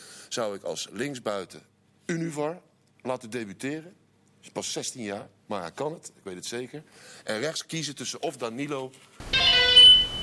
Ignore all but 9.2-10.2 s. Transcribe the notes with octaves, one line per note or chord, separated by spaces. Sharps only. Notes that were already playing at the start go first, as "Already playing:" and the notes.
C5
F5
B5
B4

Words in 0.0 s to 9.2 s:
zou ik als linksbuiten Univar laten debuteren. Is pas 16 jaar, maar hij kan het, ik weet het zeker. En rechts kiezen tussen of Danilo